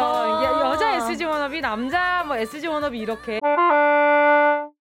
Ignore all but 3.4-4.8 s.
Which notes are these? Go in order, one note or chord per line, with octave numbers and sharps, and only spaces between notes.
D4
F4
D4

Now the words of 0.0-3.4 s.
어~ 여자 SG 워너비, 남자 뭐 SG 워너비 이렇게.